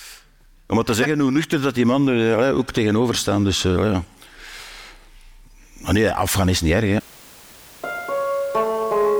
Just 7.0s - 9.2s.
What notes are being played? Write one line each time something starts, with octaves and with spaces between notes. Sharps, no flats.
F5
C#5
A3
G#3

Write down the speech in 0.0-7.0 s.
om te zeggen hoe nuchter dat die man er eh, ook tegenover staan. Dus, eh, ja. Nee, afgaan is niet erg.